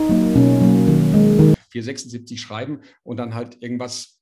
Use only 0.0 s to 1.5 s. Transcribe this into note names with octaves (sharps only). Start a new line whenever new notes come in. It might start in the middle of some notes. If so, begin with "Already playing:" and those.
Already playing: D#4
F#3 A#3
B2 C#4
F#3 A#3
D#3
G#3
D#3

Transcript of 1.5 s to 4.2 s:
476 schreiben und dann halt irgendwas